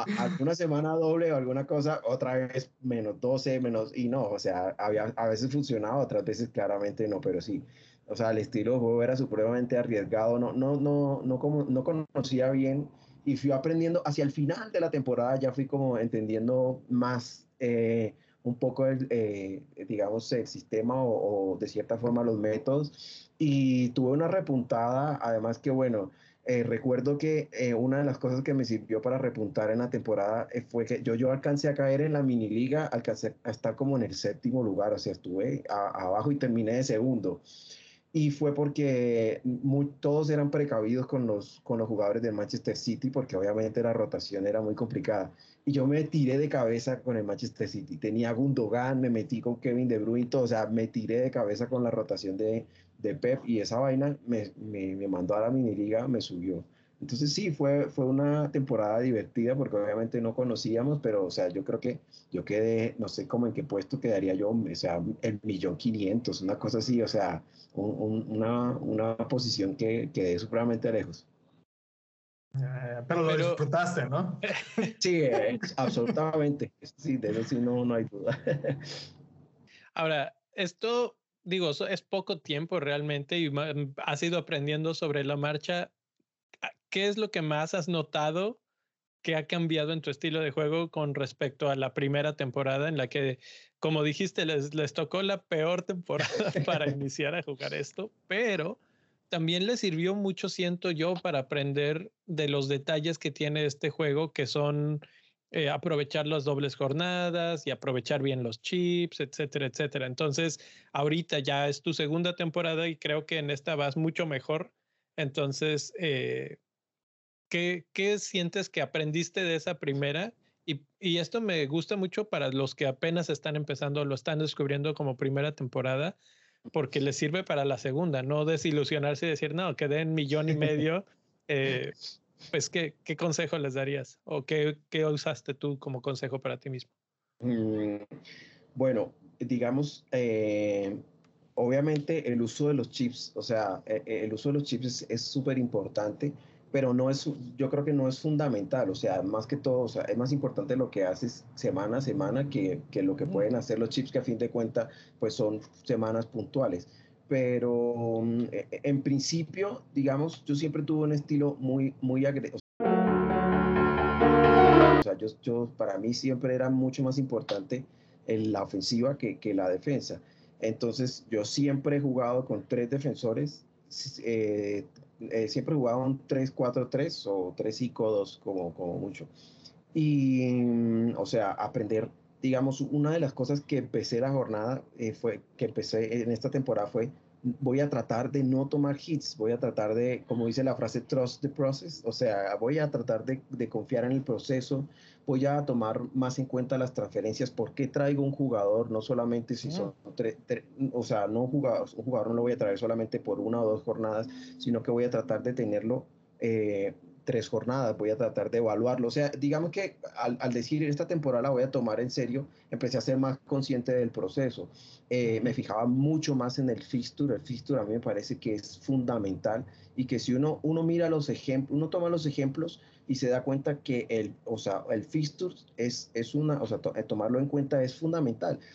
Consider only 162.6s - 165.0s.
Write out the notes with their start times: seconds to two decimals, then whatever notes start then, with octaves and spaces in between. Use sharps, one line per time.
162.80 A#3
162.84 F#3 A3
163.07 D2
163.30 F#3
163.52 D2
163.76 D2
163.97 D2
164.20 D3 A#3
164.44 D2
164.57 F#4
164.65 D3 F4
164.73 E4
164.81 D#4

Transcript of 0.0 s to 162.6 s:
alguna semana doble o alguna cosa, otra vez menos 12, menos, y no, o sea, había, a veces funcionaba, otras veces claramente no, pero sí. O sea, el estilo de juego era supremamente arriesgado, no, no, no, no, como, no conocía bien y fui aprendiendo hacia el final de la temporada, ya fui como entendiendo más. Eh, un poco, el, eh, digamos, el sistema o, de cierta forma los métodos. Y tuve una repuntada, además que bueno, eh, recuerdo que eh, una de las cosas que me sirvió para repuntar en la temporada fue que yo, yo alcancé a caer en la mini liga, alcancé a estar como en el séptimo lugar, o sea, estuve abajo y terminé de segundo y fue porque todos eran precavidos con los, con los jugadores del Manchester City porque obviamente la rotación era muy complicada. Y yo me tiré de cabeza con el Manchester City. Tenía Gundogan, me metí con Kevin De Bruyne, todo, o sea, me tiré de cabeza con la rotación de, de Pep y esa vaina me, me, me mandó a la mini liga, me subió. Entonces sí, fue, fue una temporada divertida porque obviamente no conocíamos, pero o sea, yo creo que yo quedé, no sé cómo en qué puesto quedaría yo, o sea, el millón quinientos, una cosa así, o sea, una, una, posición que quedé supremamente lejos. Eh, pero lo disfrutaste, ¿no? sí, eh, absolutamente. Sí, de eso sí no, no hay duda. Ahora, esto, digo, es poco tiempo realmente y has ido aprendiendo sobre la marcha ¿qué es lo que más has notado que ha cambiado en tu estilo de juego con respecto a la primera temporada en la que, como dijiste, les, les tocó la peor temporada para iniciar a jugar esto, pero también les sirvió mucho, siento yo, para aprender de los detalles que tiene este juego, que son eh, aprovechar las dobles jornadas y aprovechar bien los chips, etcétera, etcétera. Entonces, ahorita ya es tu segunda temporada y creo que en esta vas mucho mejor. Entonces, eh, ¿Qué, sientes que aprendiste de esa primera? Y, esto me gusta mucho para los que apenas están empezando, lo están descubriendo como primera temporada, porque les sirve para la segunda, no desilusionarse y decir, no, quedé en millón y medio. Eh, pues, ¿qué, ¿qué, consejo les darías? ¿O qué, qué, usaste tú como consejo para ti mismo? Mm, bueno, digamos, eh, obviamente el uso de los chips, o sea, eh, el uso de los chips es súper importante pero no es, yo creo que no es fundamental, o sea, más que todo, o sea, es más importante lo que haces semana a semana que, que lo que pueden hacer los chips que a fin de cuentas, pues son semanas puntuales. Pero mm, e, en principio, digamos, yo siempre tuve un estilo muy, muy agresivo, o